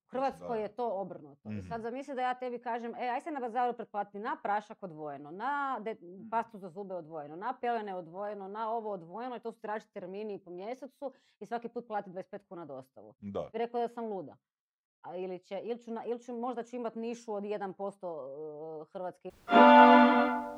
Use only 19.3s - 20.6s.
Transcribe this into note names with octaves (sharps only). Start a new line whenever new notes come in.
B3 D4 F5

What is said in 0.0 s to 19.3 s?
U Hrvatskoj je to obrnuto. I sad mhm. zamisli da ja tebi kažem, e, aj se na bazaru pretplati na prašak odvojeno, na mhm. pastu za zube odvojeno, na pelene odvojeno, na ovo odvojeno i to su različiti termini po mjesecu i svaki put plati 25 kuna dostavu. Da. I rekao da sam luda. A ili, će, ili, ću, ili ću, možda ću imati nišu od 1% e, hrvatske